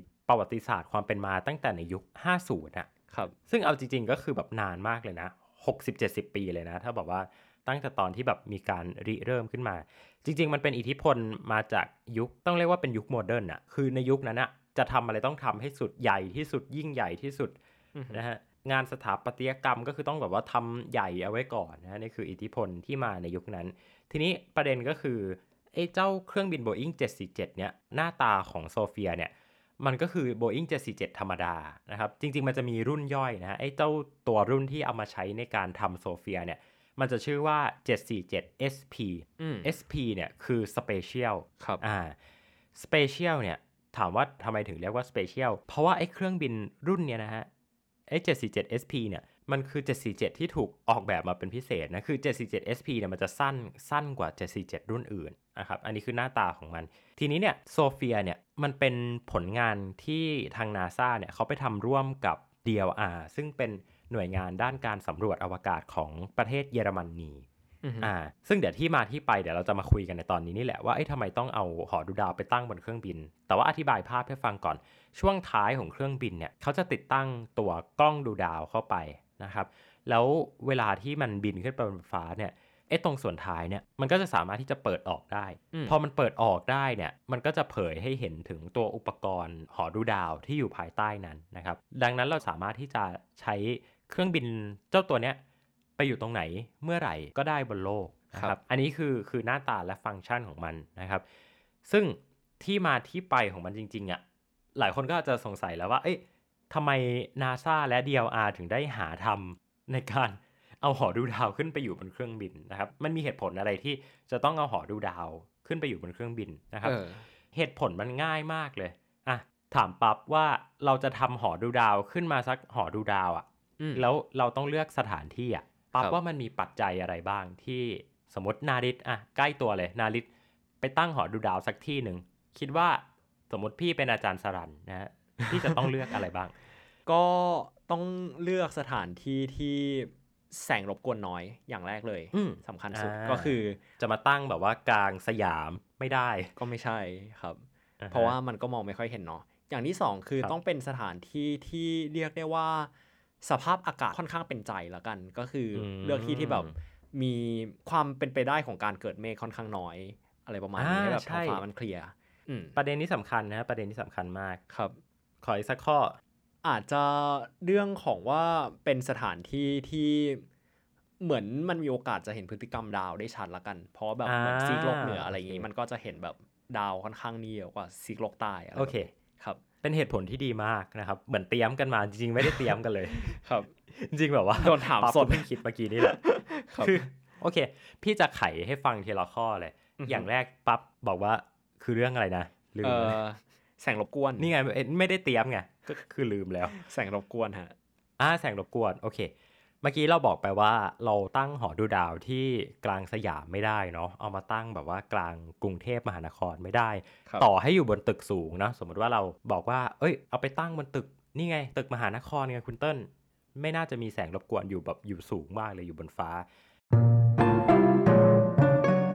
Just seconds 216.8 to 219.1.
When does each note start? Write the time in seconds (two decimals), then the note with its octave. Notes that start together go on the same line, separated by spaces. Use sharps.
216.93 A#2
217.38 C#2 A2 A#3 F4 G#5 A5
217.68 C3 G3 E4 F4 F5
218.06 A#2 D3 F3 F#3 G#3 D4
218.58 C#3 D4
218.84 F#3 C#5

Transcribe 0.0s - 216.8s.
ประวัติศาสตร์ความเป็นมาตั้งแต่ในยุค 50น่ะครับซึ่งเอาจริง ๆ ก็คือแบบนานมากเลยนะ 60-70 ปีเลยนะ ถ้าบอกว่า ตั้งแต่ตอนที่แบบมีการริเริ่มขึ้นมาจริง ๆ มันเป็นอิทธิพลมาจาก ยุคต้องเรียกว่าเป็นยุค modern อะคือในยุคนั้นอะจะทำอะไรต้องทำให้สุดใหญ่ที่สุดยิ่งใหญ่ที่สุด นะฮะงานสถาปัตยกรรมก็คือต้องแบบว่าทำใหญ่เอาไว้ก่อนนะฮะนี่คืออิทธิพลที่มาในยุคนั้นทีนี้ประเด็นก็คือ ไอ้เจ้าเครื่องบิน Boeing 747 เนี่ยหน้าตาของโซเฟียเนี่ย มันก็คือ Boeing 747 ธรรมดา นะครับ จริง ๆ มันจะมีรุ่นย่อยนะฮะไอ้เจ้าตัวรุ่นที่เอามาใช้ในการทำโซเฟียเนี่ยมันจะชื่อว่า 747 SP อืม SP เนี่ยคือ Special ครับอ่า Special เนี่ย ถามว่าทำไมถึงเรียกว่า Special เพราะว่าไอ้เครื่องบิน รุ่นเนี่ยนะฮะไอ้ 747 SP เนี่ยมันคือ 747 ที่ถูกออกแบบมาเป็นพิเศษนะ คือ 747 SP เนี่ยมันจะสั้น สั้นกว่า 747 รุ่นอื่นนะครับ อันนี้คือหน้าตาของมัน ทีนี้เนี่ยโซเฟียเนี่ยมันเป็นผลงานที่ทางนาซาเนี่ยเขาไปทำร่วมกับ DLR ซึ่งเป็น หน่วยงานด้านการสำรวจอวกาศของประเทศเยอรมนีอ่าซึ่งเดี๋ยวที่มาที่ไปเดี๋ยวเราจะมาคุยกันในตอนนี้นี่แหละว่าไอ้ทำไมต้องเอาหอดูดาวไปตั้งบนเครื่องบิน แต่ว่าอธิบายภาพให้ฟังก่อนช่วงท้ายของเครื่องบินเนี่ยเขาจะติดตั้งตัวกล้องดูดาวเข้าไปนะครับแล้วเวลาที่มันบินขึ้นไปบนฟ้าเนี่ยไอ้ตรงส่วนท้ายเนี่ยมันก็จะสามารถที่จะเปิดออกได้พอมันเปิดออกได้เนี่ยมันก็จะเผยให้เห็นถึงตัวอุปกรณ์หอดูดาวที่อยู่ภายใต้นั้นนะครับ ดังนั้นเราสามารถที่จะใช้เครื่องบินเจ้าตัวเนี้ยไปอยู่ตรงไหนเมื่อไหร่ก็ได้บนโลกนะครับอันนี้คือคือหน้าตาและฟังก์ชันของมันนะครับซึ่งที่มาที่ไปของมันจริงๆอะหลายคนก็อาจจะสงสัยแล้วว่า เอ๊ะทำไม นาซาและ DLR ถึงได้หาทำในการ เอาหอดูดาวขึ้นไปอยู่บนเครื่องบินนะครับ มันมีเหตุผลอะไรที่จะต้องเอาหอดูดาวขึ้นไปอยู่บนเครื่องบินนะครับเออเหตุผลมันง่ายมากเลยอะถามปั๊บว่าเราจะทำหอดูดาวขึ้นมาสักหอดูดาวอะอืมแล้วเราต้องเลือกสถานที่อะปั๊บครับว่ามันมีปัจจัยอะไรบ้างที่สมมตินาริตอะใกล้ตัวเลยนาริตไปตั้งหอดูดาวสักที่หนึ่งคิดว่าสมมติพี่เป็นอาจารย์สรันนะฮะพี่จะต้องเลือกอะไรบ้างก็ต้องเลือกสถานที่ที่แสงรบกวนน้อยอย่างแรกเลยอืมสำคัญสุดอ่าก็คือจะมาตั้งแบบว่ากลางสยามไม่ได้ก็ไม่ใช่ครับอ่าฮะเพราะว่ามันก็มองไม่ค่อยเห็นเนาะอย่างที่สองคือครับต้องเป็นสถานที่ที่เรียกได้ว่าสภาพอากาศค่อนข้างเป็นใจละกัน ก็คืออมเลือกที่ที่แบบมีความเป็นไปได้ของการเกิดเมฆค่อนข้างน้อยอะไรประมาณนี้อ่าให้แบบใช่ท้องฟ้ามันเคลียร์อืมประเด็นนี้สำคัญนะประเด็นนี้สำคัญมากครับขออีกสักข้ออาจจะเรื่องของว่าเป็นสถานที่ที่เหมือนมันมีโอกาสจะเห็นพฤติกรรมดาวได้ชัดละกัน เพราะว่าแบบอ่าเหมือนซีกโลกเหนืออะไรอย่างโอนี้เคมันก็จะเห็นแบบดาวค่อนข้างนี่เยอะกว่าซีกโลกใต้อะไรโอเคครับเป็นเหตุผลที่ดีมากนะครับเหมือนเตรียมกันมาจริงๆไม่ได้เตรียมกันเลยครับจริงๆแบบว่าโดนถามปั๊บสดเพิ่งคิดเมื่อกี้นี่แหละครับคือโอเคพี่จะไขให้ฟังทีละข้อเลยอย่างแรกปั๊บบอกว่าคือเรื่องอะไรนะลืมเอเลยอแสงรบกวนนี่ไงเอ้ยไม่ได้เตรียมไงก็คือลืมแล้ว แสงรบกวนฮะอ่าแสงรบกวนโอเคเมื่อกี้เราบอกไปว่าเราตั้งหอดูดาวที่กลางสยามไม่ได้เนาะเอามาตั้งแบบว่ากลางกรุงเทพมหานครไม่ได้ครับต่อให้อยู่บนตึกสูงนะสมมติว่าเราบอกว่า เอ้ย เอาไปตั้งบนตึกนี่ไง ตึกมหานครไงคุณเติ้ลไม่น่าจะมีแสงรบกวนอยู่แบบอยู่สูงมากเลยอยู่บนฟ้า